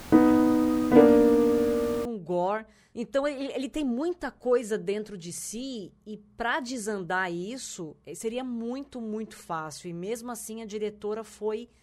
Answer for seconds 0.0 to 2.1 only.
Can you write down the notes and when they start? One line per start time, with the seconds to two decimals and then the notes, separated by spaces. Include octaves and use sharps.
0.12 B3 D#4
0.92 B3
0.95 A#3 D4